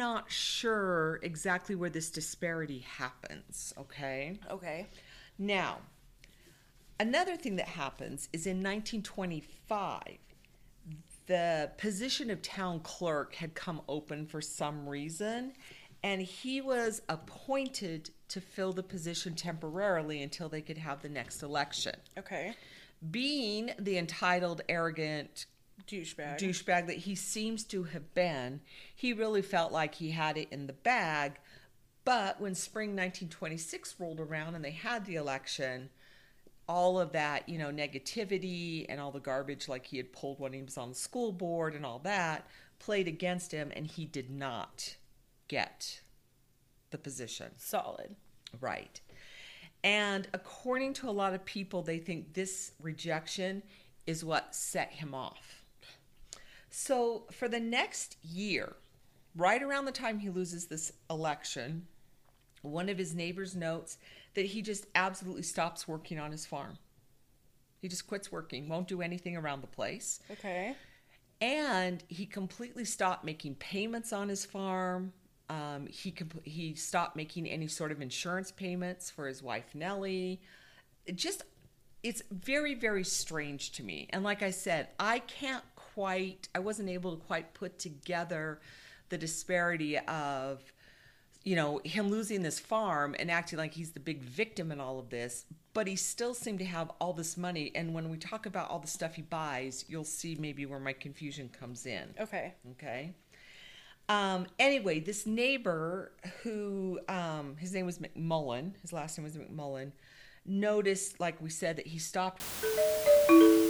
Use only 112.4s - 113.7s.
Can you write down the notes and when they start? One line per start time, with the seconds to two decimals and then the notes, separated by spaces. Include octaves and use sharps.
112.63 A4
112.77 D#5
113.06 D5
113.29 E4
113.41 A4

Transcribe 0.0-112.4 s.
not sure exactly where this disparity happens okay Okay. now, another thing that happens is in 1925, the position of town clerk had come open for some reason, and he was appointed to fill the position temporarily until they could have the next election. Okay. Being the entitled, arrogant Douchebag. douchebag that he seems to have been, he really felt like he had it in the bag. But when spring 1926 rolled around and they had the election, all of that, you know, negativity and all the garbage, like he had pulled when he was on the school board and all that, played against him, and he did not get the position. Solid. Right. And according to a lot of people, they think this rejection is what set him off. So, for the next year, right around the time he loses this election, one of his neighbors notes that he just absolutely stops working on his farm. He just quits working, won't do anything around the place. Okay. And he completely stopped making payments on his farm. Um, he comp- he stopped making any sort of insurance payments for his wife Nellie. It just it's very very strange to me. And like I said, I can't quite I wasn't able to quite put together the disparity of you know him losing this farm and acting like he's the big victim in all of this but he still seemed to have all this money. And when we talk about all the stuff he buys you'll see maybe where my confusion comes in. Okay. okay. Um, anyway this neighbor who um, his name was mcmullen his last name was mcmullen noticed like we said that he stopped